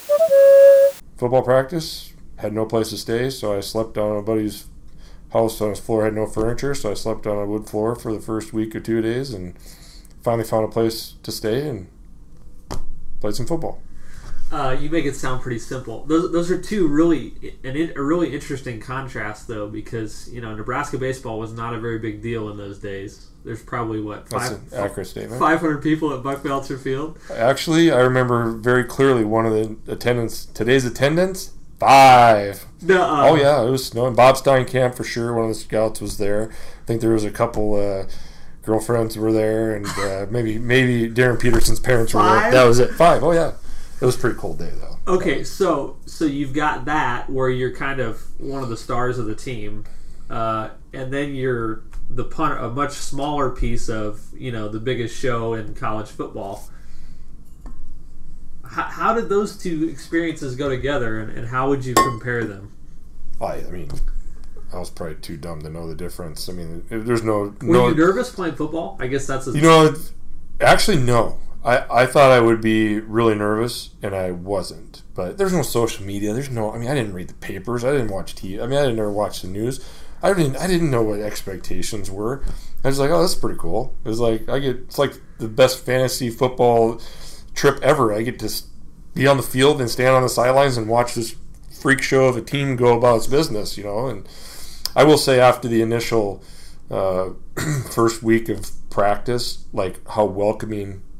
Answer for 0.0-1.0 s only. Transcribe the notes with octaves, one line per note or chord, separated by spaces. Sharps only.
D5
E5
C#5